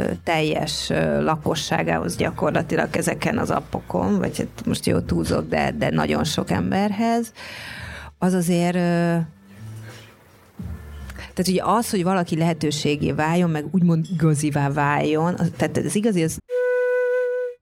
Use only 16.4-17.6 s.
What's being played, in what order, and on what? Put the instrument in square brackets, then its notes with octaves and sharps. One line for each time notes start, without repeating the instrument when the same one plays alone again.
[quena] B4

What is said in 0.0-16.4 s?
teljes lakosságához gyakorlatilag ezeken az appokon, vagy hát most jó túlzok, de, de nagyon sok emberhez, az azért tehát ugye az, hogy valaki lehetőségé váljon, meg úgymond igazivá váljon, tehát az igazi az